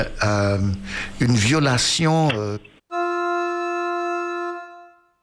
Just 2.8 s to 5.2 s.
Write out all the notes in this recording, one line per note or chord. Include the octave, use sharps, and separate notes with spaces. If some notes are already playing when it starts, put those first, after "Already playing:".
F4 E6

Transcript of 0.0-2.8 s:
euh, une violation euh,